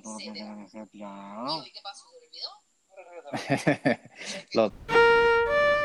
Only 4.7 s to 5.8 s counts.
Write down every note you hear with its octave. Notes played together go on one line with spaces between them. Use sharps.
A#4
D5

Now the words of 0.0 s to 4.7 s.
fíjate lo ¿Y seteado. hoy qué pasó? ¿Se olvidó? Lo